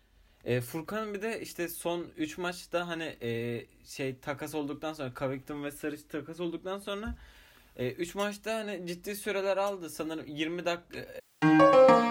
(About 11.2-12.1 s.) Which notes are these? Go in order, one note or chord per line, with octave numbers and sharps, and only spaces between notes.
D#3
C#5
C4
A#3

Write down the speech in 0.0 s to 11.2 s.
E, Furkan'ın bir de işte son 3 maçta hani e, şey takas olduktan sonra Covington ve Sarıç takas olduktan sonra 3 e, maçta hani ciddi süreler aldı. Sanırım 20 dakika